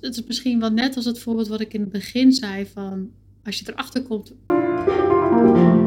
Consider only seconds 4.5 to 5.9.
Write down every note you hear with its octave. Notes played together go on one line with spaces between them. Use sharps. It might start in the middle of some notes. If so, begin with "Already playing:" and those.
Already playing: D4 E4 F4
G4
G4
F4
E4
A#3
G3
F3
A3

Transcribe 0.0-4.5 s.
dat is misschien wel net als het voorbeeld wat ik in het begin zei van als je erachter komt